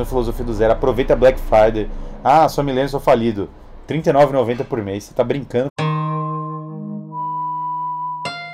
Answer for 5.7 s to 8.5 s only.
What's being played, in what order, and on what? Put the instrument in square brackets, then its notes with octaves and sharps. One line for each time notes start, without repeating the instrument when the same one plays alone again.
[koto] D#3 [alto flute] C6
[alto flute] G#3
B5
[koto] F5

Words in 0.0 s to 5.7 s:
no filosofia do zero, aproveita Black Friday. Ah, sou milênio, sou falido. R$ 39,90 por mês. Você está brincando